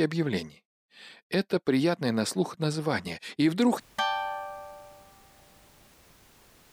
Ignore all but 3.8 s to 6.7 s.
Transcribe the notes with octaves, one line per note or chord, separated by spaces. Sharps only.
D5 G5 A5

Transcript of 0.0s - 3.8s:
объявлений. Это приятное на слух название, и вдруг